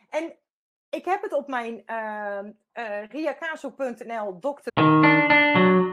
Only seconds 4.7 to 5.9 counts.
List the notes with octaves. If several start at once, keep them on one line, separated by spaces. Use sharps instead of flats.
D#3
D4
D4
F#3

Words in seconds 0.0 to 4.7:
En ik heb het op mijn uh, uh, riakaso.nl Dr.